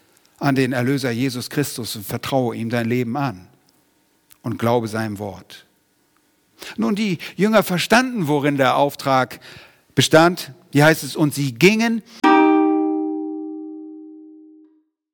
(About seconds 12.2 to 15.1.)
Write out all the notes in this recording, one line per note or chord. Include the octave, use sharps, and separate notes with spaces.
D#4 G4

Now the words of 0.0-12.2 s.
an den Erlöser Jesus Christus und vertraue ihm dein Leben an und glaube seinem Wort. Nun, die Jünger verstanden, worin der Auftrag bestand. Hier heißt es, und sie gingen